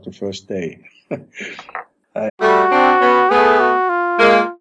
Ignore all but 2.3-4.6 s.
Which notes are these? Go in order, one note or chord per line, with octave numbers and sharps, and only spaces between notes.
G3 A3 F#4
C4 D4
B3 C#4
A3 B3 G#4
F#4
F4
G#3 A#3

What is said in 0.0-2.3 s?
the first day. I,